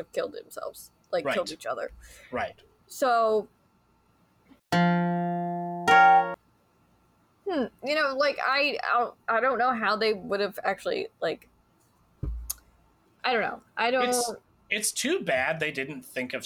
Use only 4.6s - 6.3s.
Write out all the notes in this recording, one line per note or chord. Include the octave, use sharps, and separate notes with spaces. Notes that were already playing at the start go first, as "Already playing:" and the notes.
F3
A#4 C#5 G5